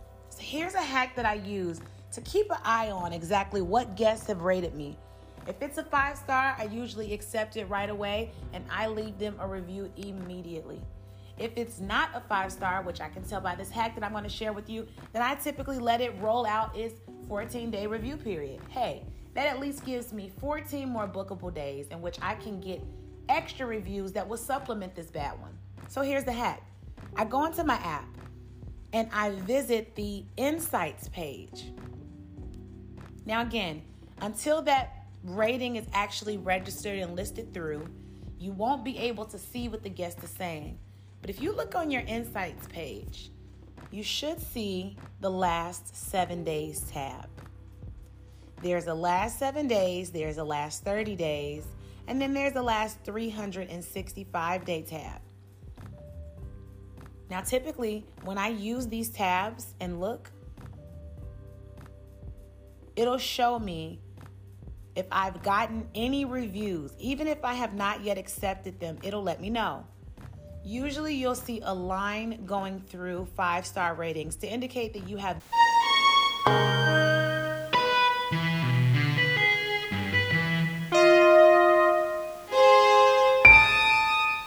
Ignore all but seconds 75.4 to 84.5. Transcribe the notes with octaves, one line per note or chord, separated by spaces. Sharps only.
A#5
C#6
C3 G#3 A#4 G6
D#4
B4
E3
B2
D3
B4
G#4
G2
B4
E3
F4 D#5
G#4 C5
A5 D#6 D7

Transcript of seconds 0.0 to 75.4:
So here's a hack that I use to keep an eye on exactly what guests have rated me if it's a five star, I usually accept it right away and I leave them a review immediately. If it's not a five star, which I can tell by this hack that I'm going to share with you, then I typically let it roll out its 14 day review period. Hey, that at least gives me 14 more bookable days in which I can get extra reviews that will supplement this bad one. So here's the hack I go into my app and I visit the Insights page. Now, again, until that rating is actually registered and listed through, you won't be able to see what the guest is saying. But if you look on your insights page, you should see the last seven days tab. There's the last seven days, there's the last 30 days, and then there's the last 365 day tab. Now, typically, when I use these tabs and look, it'll show me if I've gotten any reviews. Even if I have not yet accepted them, it'll let me know. Usually, you'll see a line going through five star ratings to indicate that you have